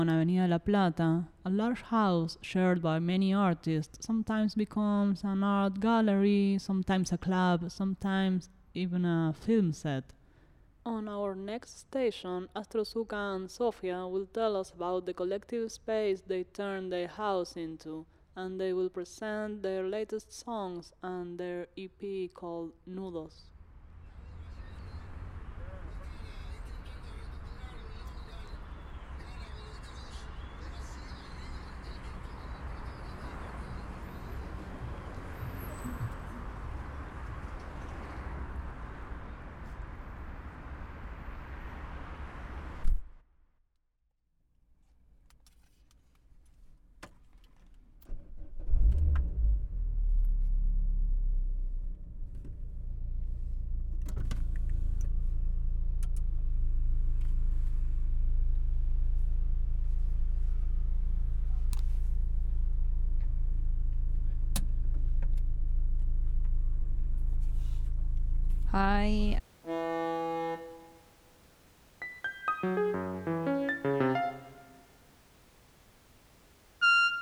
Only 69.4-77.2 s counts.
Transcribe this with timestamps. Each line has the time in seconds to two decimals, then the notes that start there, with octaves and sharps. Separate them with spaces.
69.65 E3
72.02 B6
72.24 G6
72.48 D#6
72.63 F#3
72.77 G#4
72.94 F#2
73.27 E3
73.47 C#4
73.69 A6
73.84 C#3
74.00 C3
74.15 F5
76.82 F6